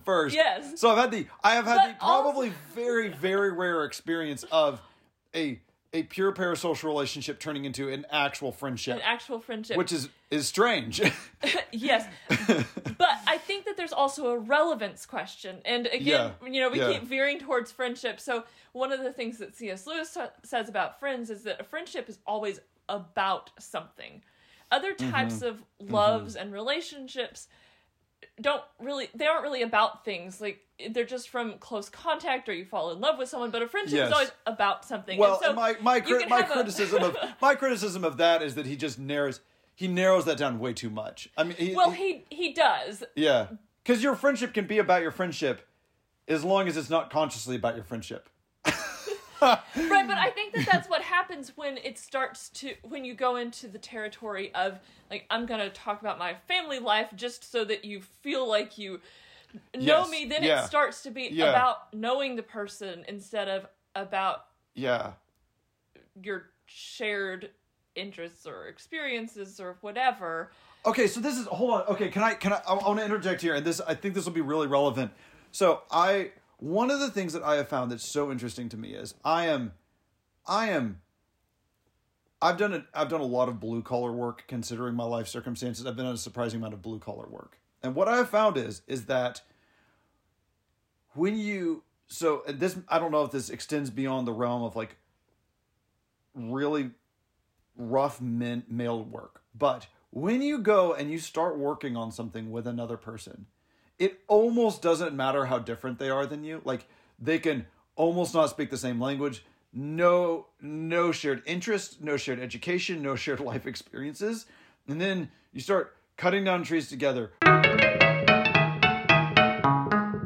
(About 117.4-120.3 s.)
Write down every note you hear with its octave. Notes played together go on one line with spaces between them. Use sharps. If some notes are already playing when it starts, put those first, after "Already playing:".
E4
D#3 D#4 F#4
A4 C#5
A3
C#5
C5 D#5
D#3 C#5 E5
A3 D#5 F#5
A5
D#3 E5 G#5
A3 F#5 A5
D#3 E5 G#5
A3 D#5 F#5
C#3
G#3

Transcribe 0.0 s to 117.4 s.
first. Yes. So I've had the I have had but the probably also- very very rare experience of a a pure parasocial relationship turning into an actual friendship. An actual friendship. Which is is strange. yes. but I think that there's also a relevance question. And again, yeah. you know, we yeah. keep veering towards friendship. So one of the things that C.S. Lewis says about friends is that a friendship is always about something. Other mm-hmm. types mm-hmm. of loves mm-hmm. and relationships don't really they aren't really about things like they're just from close contact or you fall in love with someone but a friendship yes. is always about something well so my my, cri- my criticism a... of my criticism of that is that he just narrows he narrows that down way too much i mean he, well he he does yeah because your friendship can be about your friendship as long as it's not consciously about your friendship right, but I think that that's what happens when it starts to when you go into the territory of like I'm going to talk about my family life just so that you feel like you know yes. me. Then yeah. it starts to be yeah. about knowing the person instead of about yeah your shared interests or experiences or whatever. Okay, so this is hold on. Okay, can I can I I want to interject here and this I think this will be really relevant. So I one of the things that I have found that's so interesting to me is I am, I am. I've done a, I've done a lot of blue collar work considering my life circumstances. I've done a surprising amount of blue collar work, and what I have found is is that when you so this I don't know if this extends beyond the realm of like really rough men, male work, but when you go and you start working on something with another person it almost doesn't matter how different they are than you. Like they can almost not speak the same language, no no shared interest, no shared education, no shared life experiences. And then you start cutting down trees together